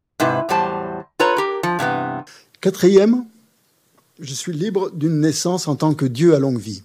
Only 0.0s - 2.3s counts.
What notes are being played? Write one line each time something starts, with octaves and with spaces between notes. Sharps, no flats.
G#2 C3 E4 B4
E2 A2 F#3 G3 C5 A5
F4 A4 B4 C#5 A#5
G4 A#4
F3
G2 C3 E3 B3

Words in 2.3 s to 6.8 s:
Quatrième, je suis libre d'une naissance en tant que Dieu à longue vie.